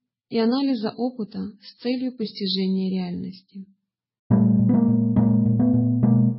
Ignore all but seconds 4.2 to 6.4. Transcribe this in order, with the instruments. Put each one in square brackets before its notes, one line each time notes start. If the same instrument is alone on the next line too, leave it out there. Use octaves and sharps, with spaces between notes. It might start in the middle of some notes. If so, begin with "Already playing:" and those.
[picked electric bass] A#2 G3 A3
A#2
B3
G#3 A#3
A#2
A#2 G#3 A#3
A#2
A3 B3
A#2
B2 G#3 A#3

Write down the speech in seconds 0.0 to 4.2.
и анализа опыта с целью постижения реальности.